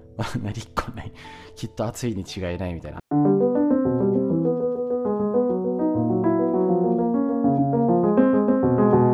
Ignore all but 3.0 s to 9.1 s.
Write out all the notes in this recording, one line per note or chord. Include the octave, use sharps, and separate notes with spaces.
D3
G3
B3
D4
C4
B2
G3
C4
E3
B3
B3
B3
B3
G#3
G#3
B3
F#3
B3
D#4
A#2
F#3
E4
B3
F#3
F3
A#3
A#3
C#4
A#3
C#3
C#3
A#3
F3
G#3
C4
G#3
C4
B2
G#3
B2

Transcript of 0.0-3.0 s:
なりっこない。きっと暑いに違いないみたいな。